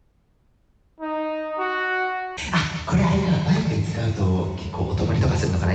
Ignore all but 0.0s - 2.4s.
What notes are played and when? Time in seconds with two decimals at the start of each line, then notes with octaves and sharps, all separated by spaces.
1.00 D#4
1.59 F#4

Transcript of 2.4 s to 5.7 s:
あ、これあれだ、マイクに使うと、結構音漏れとかするのかな？